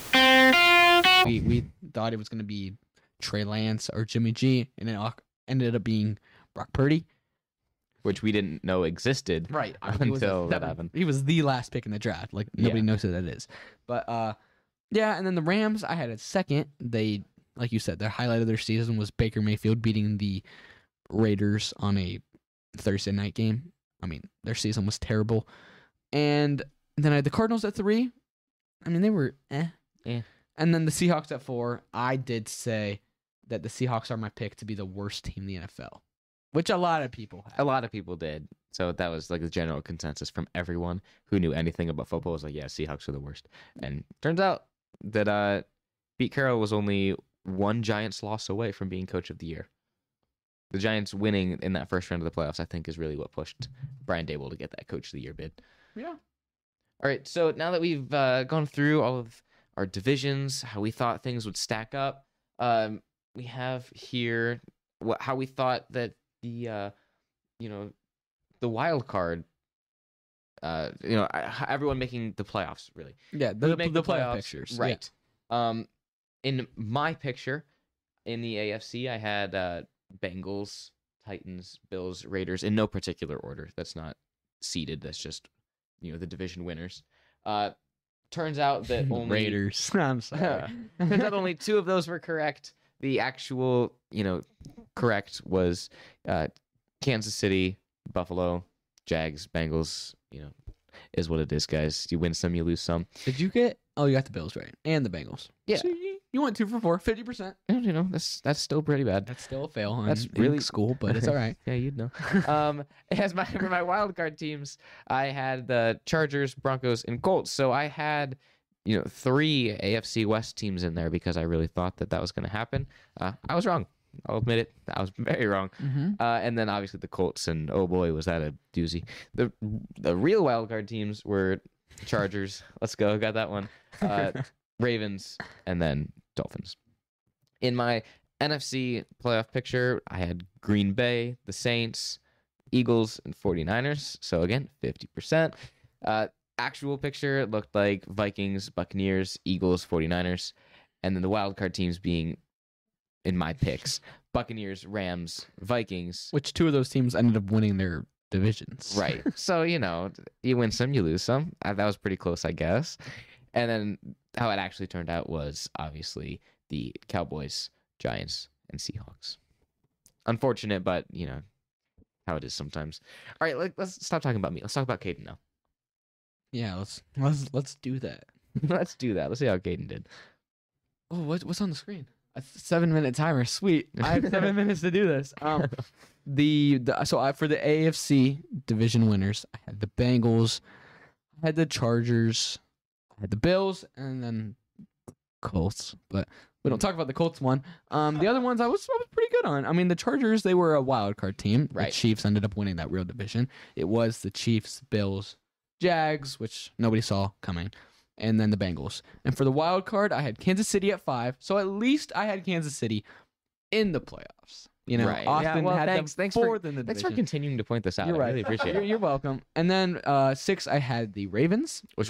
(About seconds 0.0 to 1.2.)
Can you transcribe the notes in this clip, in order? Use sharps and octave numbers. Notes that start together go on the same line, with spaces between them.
C4
F4
F#4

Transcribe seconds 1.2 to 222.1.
We, we thought it was going to be Trey Lance or Jimmy G, and it all ended up being Brock Purdy. Which we didn't know existed. Right. Until that happened. He was the last pick in the draft. Like nobody Yeah. knows who that is. But uh yeah, and then the Rams, I had a second. They like you said, their highlight of their season was Baker Mayfield beating the Raiders on a Thursday night game. I mean, their season was terrible. And then I had the Cardinals at three. I mean, they were eh. Eh. And then the Seahawks at four. I did say that the Seahawks are my pick to be the worst team in the NFL. Which a lot of people A lot of people did. So that was like the general consensus from everyone who knew anything about football was like, yeah, Seahawks are the worst. And turns out that uh, Pete Carroll was only one Giants loss away from being coach of the year. The Giants winning in that first round of the playoffs, I think, is really what pushed Brian Daboll to get that coach of the year bid. Yeah. All right. So now that we've uh, gone through all of our divisions, how we thought things would stack up, um, we have here what, how we thought that the, uh, you know, the wild card, uh, you know, everyone making the playoffs really Yeah, the, the, the playoff playoffs, pictures. right? Um, in my picture, in the AFC, I had uh, Bengals, Titans, Bills, Raiders in no particular order. That's not seeded. That's just you know the division winners. Uh, turns out that only Raiders. I'm sorry. turns out only two of those were correct. The actual you know correct was uh, Kansas City, Buffalo, Jags, Bengals. You know is what it is, guys. You win some, you lose some. Did you get? Oh, you got the Bills right and the Bengals. Yeah. So you, you went two for four, 50 percent. And, you know that's that's still pretty bad. That's still a fail. That's in, in really- school, but it's all right. yeah, you'd know. um, as my for my wild card teams, I had the Chargers, Broncos, and Colts. So I had you know three AFC West teams in there because I really thought that that was going to happen. Uh, I was wrong. I'll admit it. I was very wrong. Mhm. Uh, and then obviously the Colts, and oh boy, was that a doozy. The the real wild card teams were Chargers. Let's go, got that one. Uh, Ravens, and then Dolphins. In my NFC playoff picture, I had Green Bay, the Saints, Eagles, and 49ers. So again, 50%. Uh, actual picture it looked like Vikings, Buccaneers, Eagles, 49ers. And then the wild card teams being in my picks Buccaneers, Rams, Vikings. Which two of those teams ended up winning their divisions? Right. so, you know, you win some, you lose some. Uh, that was pretty close, I guess. And then how it actually turned out was obviously the Cowboys, Giants, and Seahawks. Unfortunate, but, you know, how it is sometimes. All right, let, let's stop talking about me. Let's talk about Kadin now. Yeah. Let's let's let's do that. let's do that. Let's see how Kadin did. Oh, what, what's on the screen? A seven minute timer. Sweet. I have seven minutes to do this. Um, the, the so I for the AFC division winners, I had the Bengals, I had the Chargers, I had the Bills, and then Colts. But we don't talk about the Colts one. Um, the other ones I was, I was pretty good on. I mean, the Chargers they were a wild card team. Right. The Chiefs ended up winning that real division. It was the Chiefs, Bills, Jags, which nobody saw coming and then the Bengals. And for the wild card, I had Kansas City at five. So at least I had Kansas City in the playoffs. You know, Right. Austin Yeah, well, had thanks- them thanks for- in the Thanks for continuing to point this out. You're I right. really appreciate You're, it. you're welcome. And then uh, six, I had the Ravens, Which